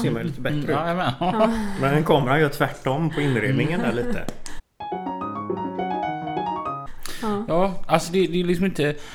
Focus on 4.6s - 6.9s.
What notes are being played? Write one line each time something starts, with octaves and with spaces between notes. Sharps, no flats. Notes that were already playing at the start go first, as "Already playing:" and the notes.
G#5
F#3 F#5
C#4 A#5
G#2 D#6
G#2 C#6
F#3
A#5
C#4
F#3 F#5
D#4 G#5
D#3 F#5
D#3
F#5
F#3 G#5
D#4 A#5
C#6
C#3 D#6